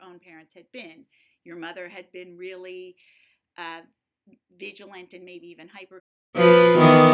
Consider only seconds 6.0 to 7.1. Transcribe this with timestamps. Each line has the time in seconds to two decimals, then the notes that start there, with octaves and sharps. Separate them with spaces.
6.36 F3 F4 B4
6.78 D#3 E3 B3